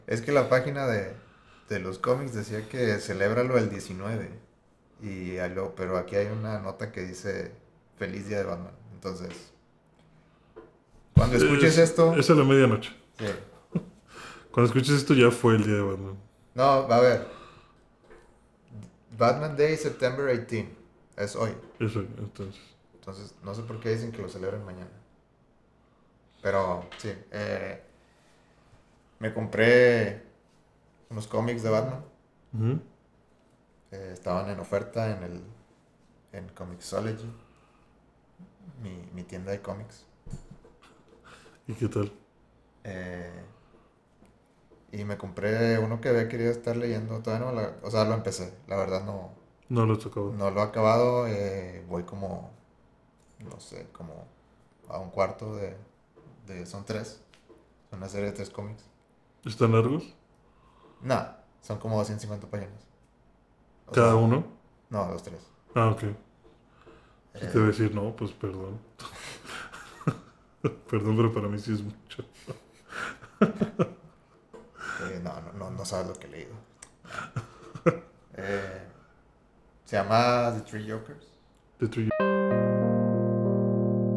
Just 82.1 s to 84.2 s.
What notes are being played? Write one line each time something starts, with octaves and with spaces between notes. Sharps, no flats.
D#5
G3 C5
A#2 D#5
A#3
A#2
G3
A#2